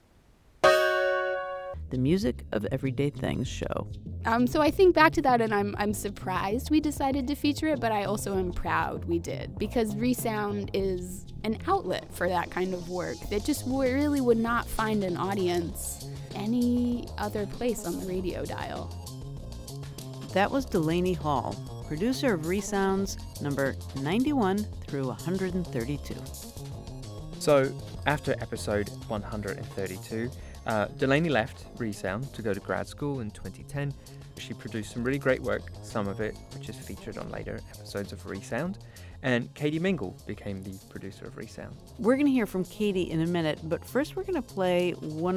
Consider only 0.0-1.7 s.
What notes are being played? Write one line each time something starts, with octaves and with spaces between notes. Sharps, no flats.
F#4 C#5 D#5 G6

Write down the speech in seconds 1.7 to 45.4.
the Music of Everyday Things show. Um, so I think back to that and I'm, I'm surprised we decided to feature it, but I also am proud we did because Resound is an outlet for that kind of work that just really would not find an audience any other place on the radio dial. That was Delaney Hall, producer of Resounds number 91 through 132. So, after episode 132, uh, Delaney left Resound to go to grad school in 2010. She produced some really great work, some of it which is featured on later episodes of Resound. And Katie Mingle became the producer of Resound. We're going to hear from Katie in a minute, but first we're going to play one